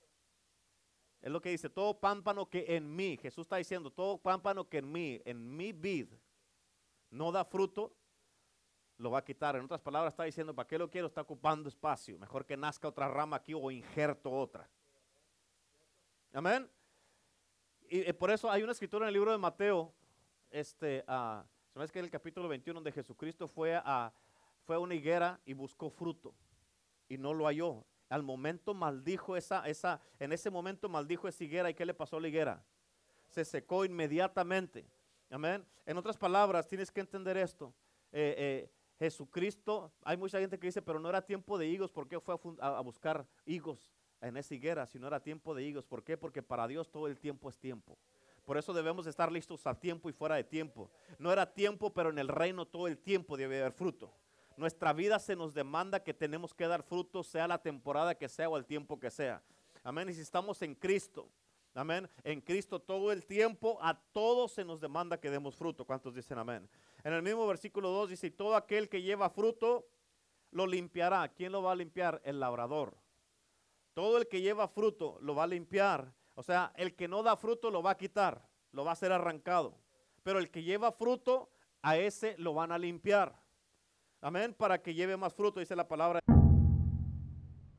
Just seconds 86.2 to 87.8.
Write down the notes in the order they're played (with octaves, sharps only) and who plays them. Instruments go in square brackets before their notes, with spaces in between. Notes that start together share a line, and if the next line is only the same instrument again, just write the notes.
[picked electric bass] F1 D2 A#3